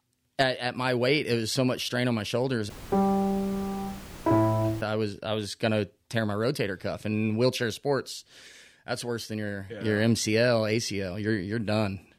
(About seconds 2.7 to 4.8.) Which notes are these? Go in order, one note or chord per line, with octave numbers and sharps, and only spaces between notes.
G3
A2 E4